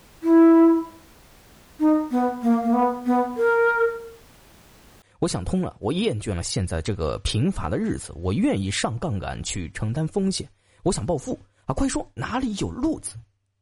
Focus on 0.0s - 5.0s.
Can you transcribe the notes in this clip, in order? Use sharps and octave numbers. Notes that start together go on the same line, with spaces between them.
E4
D#4
B3
A#3
A#3
B3
B3
A#4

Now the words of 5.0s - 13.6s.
我想通了，我厌倦了现在这个贫乏的日子，我愿意上杠杆去承担风险，我想暴富啊！快说哪里有路子？